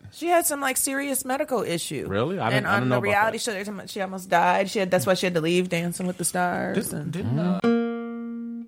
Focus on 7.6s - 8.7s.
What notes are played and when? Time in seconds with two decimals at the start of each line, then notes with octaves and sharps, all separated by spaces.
7.64 A#3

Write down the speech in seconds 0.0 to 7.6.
She had some like serious medical issue. Really? I and didn't- I on didn't know the about reality that. show, they're she almost died. She had that's why she had to leave Dancing with the Stars and Didn't, uh,